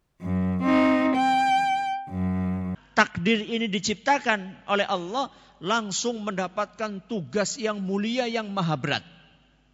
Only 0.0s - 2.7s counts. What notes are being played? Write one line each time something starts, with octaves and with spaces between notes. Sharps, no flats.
F#2
C4 D#4
G5
F#2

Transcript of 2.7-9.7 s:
takdir ini diciptakan oleh Allah, langsung mendapatkan tugas yang mulia yang maha berat.